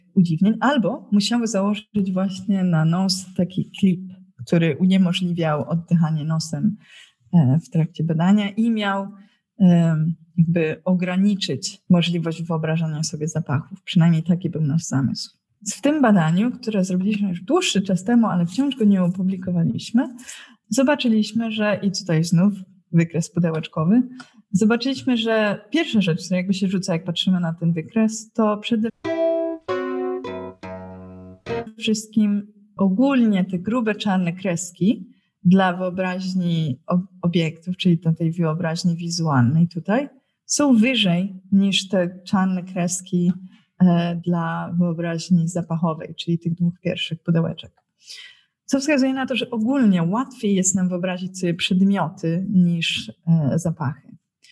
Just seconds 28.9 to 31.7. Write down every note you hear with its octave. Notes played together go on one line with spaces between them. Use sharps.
E4 G4
C4 F#4 C#5
F#2 B4
F#2
F2 C3 A#3